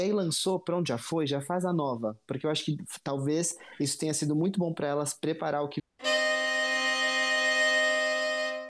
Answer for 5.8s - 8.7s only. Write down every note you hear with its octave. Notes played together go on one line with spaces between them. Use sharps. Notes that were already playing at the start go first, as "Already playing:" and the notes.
C4 D#5